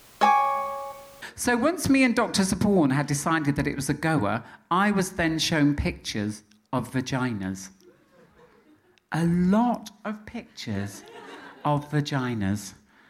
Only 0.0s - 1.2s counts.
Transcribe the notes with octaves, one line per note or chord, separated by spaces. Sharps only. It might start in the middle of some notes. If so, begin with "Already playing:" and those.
C#5 G#5 D6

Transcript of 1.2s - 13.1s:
So once me and Dr. Suporn had decided that it was a goer, I was then shown pictures of vaginas. A lot of pictures of vaginas.